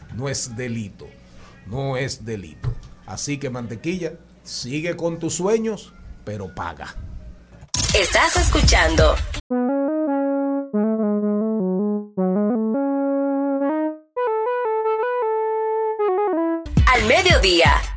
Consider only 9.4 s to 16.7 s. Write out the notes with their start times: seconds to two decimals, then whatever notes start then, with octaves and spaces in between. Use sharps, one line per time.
9.50 B3
9.69 C#4
9.88 D#4
10.07 C#4
10.73 G#3
10.84 A3
10.98 A3
11.03 G#3
11.22 G#3
11.41 A3
11.60 F#3
11.79 G#3
12.17 F#3
12.36 G#3
12.50 B3
12.55 A3
12.74 C#4
13.60 C#4
13.69 D#4
14.16 B4
14.27 A4
14.46 B4
14.65 A4
14.84 A4
14.98 A4
15.03 B4
15.22 A4
15.99 G#4
16.08 F#4
16.18 G#4
16.27 F#4
16.33 D#4
16.37 E4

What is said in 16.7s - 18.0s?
Al Mediodía